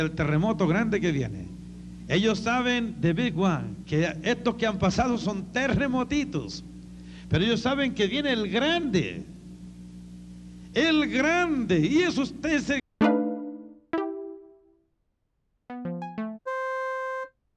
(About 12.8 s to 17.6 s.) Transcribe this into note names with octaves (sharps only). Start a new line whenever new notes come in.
A3 D4 D#4 B4 F5
E4 G4
B3
F3
G#5
A3
C5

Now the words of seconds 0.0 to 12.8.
el terremoto grande que viene. Ellos saben de Big One, que estos que han pasado son terremotitos. Pero ellos saben que viene el grande. El grande. Y eso, ese